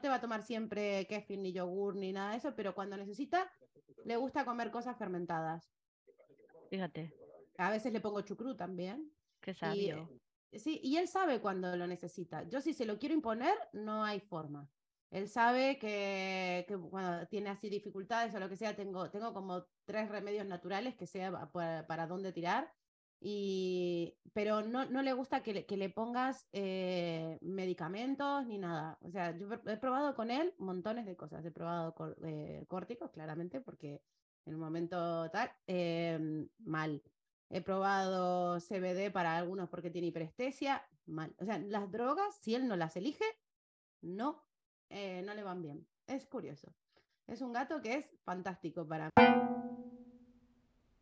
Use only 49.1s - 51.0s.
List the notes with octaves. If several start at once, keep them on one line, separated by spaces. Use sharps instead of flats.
A#3 B3 B4 F5 G5 A5